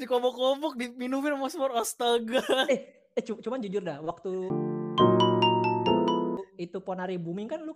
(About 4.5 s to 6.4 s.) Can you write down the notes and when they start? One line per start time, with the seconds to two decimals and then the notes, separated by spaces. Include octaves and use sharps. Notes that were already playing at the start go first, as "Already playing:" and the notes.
Already playing: D3 F3 A3 D4 G4
4.98 A#2 F#3 A#3 D#4 F#4 C6
5.20 B5
5.42 A#5
5.64 A5
5.86 F3 G#3 B3 E4 A4 A#5
6.08 B5